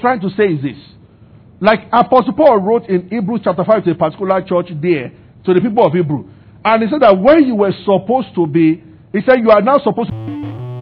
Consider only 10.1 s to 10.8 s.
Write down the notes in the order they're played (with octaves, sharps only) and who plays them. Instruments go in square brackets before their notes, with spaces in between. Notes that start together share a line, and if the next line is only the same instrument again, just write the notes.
[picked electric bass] A2
D4
A2
B2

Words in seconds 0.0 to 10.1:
trying to say is this. Like Apostle Paul wrote in Hebrews chapter 5 to a particular church there, to the people of Hebrew. And he said that when you were supposed to be, he said, you are now supposed